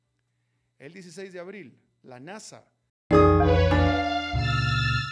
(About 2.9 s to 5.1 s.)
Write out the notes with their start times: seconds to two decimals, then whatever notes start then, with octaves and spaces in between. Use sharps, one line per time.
3.11 B1 F2 D#3 E3 G#4 D5 D#6
3.40 E2 B4 C#5
3.71 D4 F5 G#5
4.33 C#2 A#2 C#3 E6 F6 A6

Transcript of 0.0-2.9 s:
El 16 de abril, la NASA